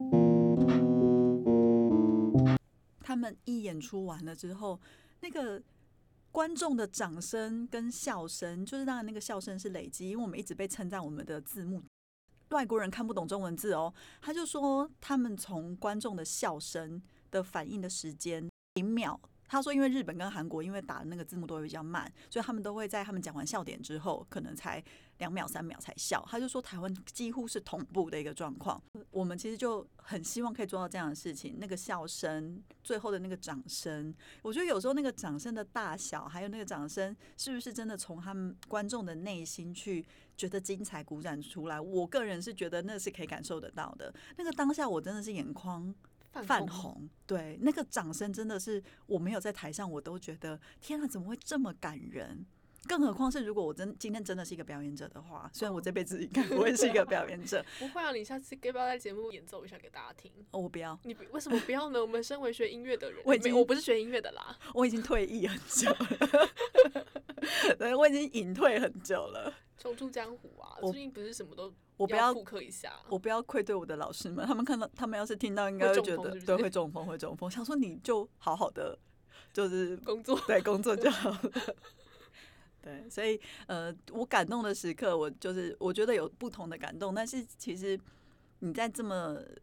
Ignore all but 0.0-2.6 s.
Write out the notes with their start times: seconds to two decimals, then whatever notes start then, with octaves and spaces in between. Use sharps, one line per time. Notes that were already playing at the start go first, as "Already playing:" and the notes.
Already playing: C4
0.12 A#2 E3
0.57 B2 C4
1.01 F#4
1.46 A#2 A#4
1.89 A2 D#4
2.34 C3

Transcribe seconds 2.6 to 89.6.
他们一演出完了之后，那个观众的掌声跟笑声，就是当然那个笑声是累积，因为我们一直被称赞我们的字幕。外国人看不懂中文字哦，他就说他们从观众的笑声的反应的时间零秒。他说，因为日本跟韩国因为打的那个字幕都会比较慢，所以他们都会在他们讲完笑点之后，可能才两秒三秒才笑。他就说台湾几乎是同步的一个状况。我们其实就很希望可以做到这样的事情，那个笑声，最后的那个掌声，我觉得有时候那个掌声的大小，还有那个掌声是不是真的从他们观众的内心去觉得精彩鼓掌出来，我个人是觉得那是可以感受得到的。那个当下我真的是眼眶泛泛红，对，那个掌声真的是我没有在台上，我都觉得天啊，怎么会这么感人？更何况是如果我真今天真的是一个表演者的话，虽然我这辈子应该不会是一个表演者， 不会啊，你下次要不要在节目演奏一下给大家听？哦，我不要，你为什么不要呢？我们身为学音乐的人， 我已经我不是学音乐的啦。我已经退役很久了，对，我已经隐退很久了。重出江湖啊，我最近不是什么都我不要复刻一下，我不要愧对我的老师们，他们看到他们要是听到，应该会觉得对会中风，会中风。想说你就好好的，就是工作对工作就好了。对，所以呃，我感动的时刻，我就是我觉得有不同的感动，但是其实你在这么